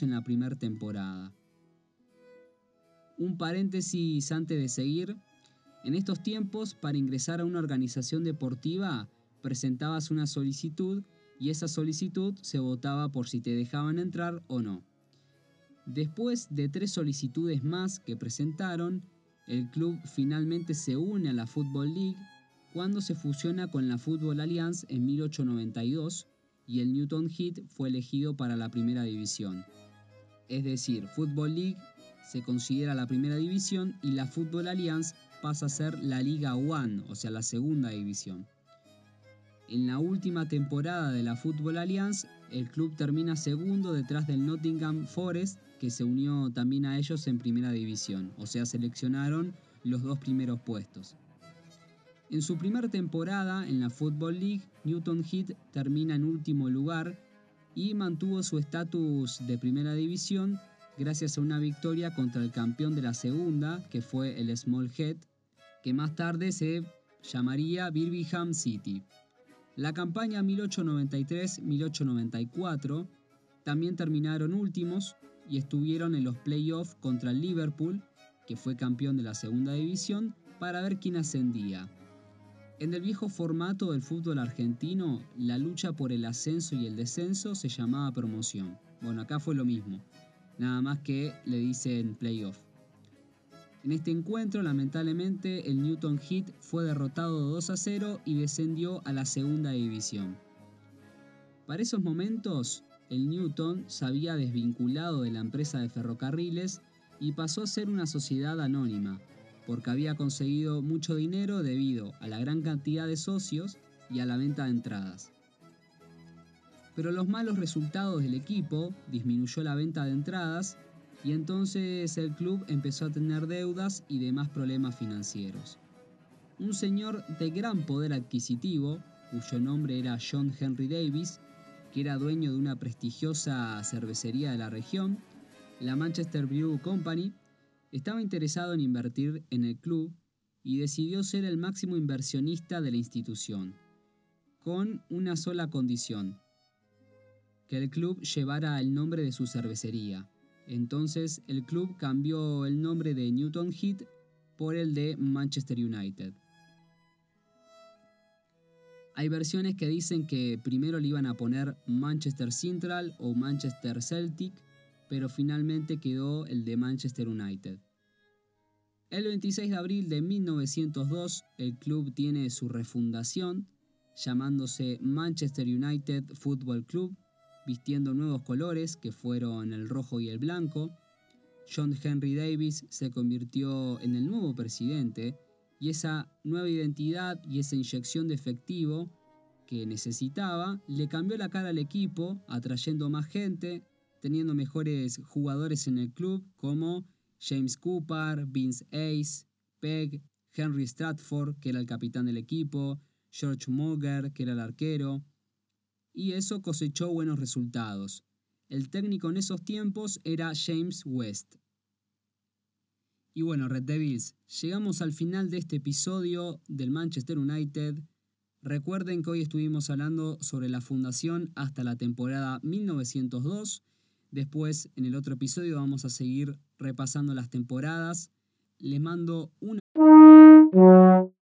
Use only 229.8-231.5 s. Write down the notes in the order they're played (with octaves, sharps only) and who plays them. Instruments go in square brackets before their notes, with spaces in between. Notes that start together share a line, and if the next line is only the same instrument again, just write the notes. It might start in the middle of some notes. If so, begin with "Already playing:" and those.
[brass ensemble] D#4
F#3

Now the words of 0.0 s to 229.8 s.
en la primera temporada. Un paréntesis antes de seguir, en estos tiempos, para ingresar a una organización deportiva, presentabas una solicitud y esa solicitud se votaba por si te dejaban entrar o no. Después de tres solicitudes más que presentaron, el club finalmente se une a la Football League cuando se fusiona con la Football Alliance en 1892 y el Newton Heat fue elegido para la primera división. Es decir, Football League se considera la primera división y la Football Alliance pasa a ser la Liga One, o sea, la segunda división. En la última temporada de la Football Alliance, el club termina segundo detrás del Nottingham Forest, que se unió también a ellos en primera división, o sea, seleccionaron los dos primeros puestos. En su primera temporada en la Football League, Newton Heath termina en último lugar y mantuvo su estatus de primera división gracias a una victoria contra el campeón de la segunda, que fue el Small Head, que más tarde se llamaría Birmingham City. La campaña 1893-1894 también terminaron últimos y estuvieron en los playoffs contra el Liverpool, que fue campeón de la segunda división, para ver quién ascendía. En el viejo formato del fútbol argentino, la lucha por el ascenso y el descenso se llamaba promoción. Bueno, acá fue lo mismo, nada más que le dicen playoff. En este encuentro, lamentablemente, el Newton Heat fue derrotado 2 a 0 y descendió a la segunda división. Para esos momentos, el Newton se había desvinculado de la empresa de ferrocarriles y pasó a ser una sociedad anónima, porque había conseguido mucho dinero debido a la gran cantidad de socios y a la venta de entradas. Pero los malos resultados del equipo disminuyó la venta de entradas y entonces el club empezó a tener deudas y demás problemas financieros. Un señor de gran poder adquisitivo, cuyo nombre era John Henry Davis, que era dueño de una prestigiosa cervecería de la región, la Manchester Brew Company, estaba interesado en invertir en el club y decidió ser el máximo inversionista de la institución, con una sola condición, que el club llevara el nombre de su cervecería. Entonces el club cambió el nombre de Newton Heat por el de Manchester United. Hay versiones que dicen que primero le iban a poner Manchester Central o Manchester Celtic, pero finalmente quedó el de Manchester United. El 26 de abril de 1902 el club tiene su refundación, llamándose Manchester United Football Club, vistiendo nuevos colores que fueron el rojo y el blanco. John Henry Davis se convirtió en el nuevo presidente y esa nueva identidad y esa inyección de efectivo que necesitaba le cambió la cara al equipo, atrayendo más gente, teniendo mejores jugadores en el club como James Cooper, Vince Ace, Peg, Henry Stratford, que era el capitán del equipo, George Moger, que era el arquero, y eso cosechó buenos resultados. El técnico en esos tiempos era James West. Y bueno, Red Devils, llegamos al final de este episodio del Manchester United. Recuerden que hoy estuvimos hablando sobre la fundación hasta la temporada 1902. Después, en el otro episodio, vamos a seguir repasando las temporadas. Les mando un